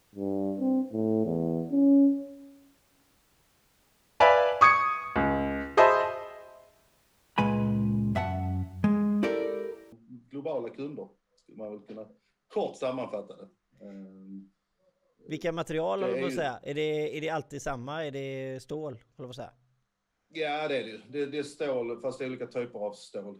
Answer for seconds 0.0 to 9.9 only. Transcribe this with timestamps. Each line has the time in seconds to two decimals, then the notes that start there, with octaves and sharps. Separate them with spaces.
0.15 G2
0.59 C4
0.93 A2
1.25 E2
1.71 C#4
4.20 B4 D5 E5 F5 G#5 B5
4.61 C#6 D#6 G#6 C#7
5.16 C#2
5.77 G#4 C5 D#5 E5 A5 B5
7.38 C#2 A#2 G#3 B4 G#5 B5
8.15 F#2 E5 F#5 A5
8.84 G#3
9.23 E4 G4 A4 A#4 D5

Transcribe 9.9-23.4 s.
globala kunder. Skulle man väl kunna kort sammanfatta det. Eh, Vilka material håller på att säga? Är det, är det alltid samma? Är det stål? Håller på att säga? Ja, det är det. Det, det är stål, fast det är olika typer av stål.